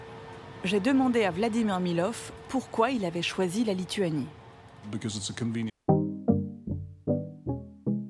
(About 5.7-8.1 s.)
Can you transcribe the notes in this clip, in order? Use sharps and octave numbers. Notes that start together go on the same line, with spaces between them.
G2 D#3 G3 C4 D#4
G1 G2 D3 G3 A#3
G#1 F#2 D3
G#2 D#3 G3 B3 D4
E2 B2 G#3 C#4
C3 E3 G#3